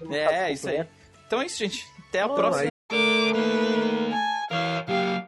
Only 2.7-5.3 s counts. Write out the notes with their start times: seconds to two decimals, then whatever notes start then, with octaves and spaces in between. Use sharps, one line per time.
2.92 A3 A4 A#4 D5 D6
3.35 A#3 D#4 B4
4.12 G#5 A5
4.51 E3 A#4 C#5 F5
4.89 F#3 A#3 G4 F5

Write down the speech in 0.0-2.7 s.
É, isso aí. Então é isso, gente. Até a Falou, próxima.